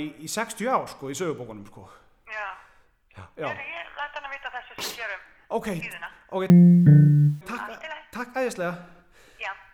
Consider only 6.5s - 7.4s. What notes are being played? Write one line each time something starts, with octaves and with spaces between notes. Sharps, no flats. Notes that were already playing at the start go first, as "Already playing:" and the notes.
Already playing: F3
D3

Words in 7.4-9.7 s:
takk, takk æðislega, Já.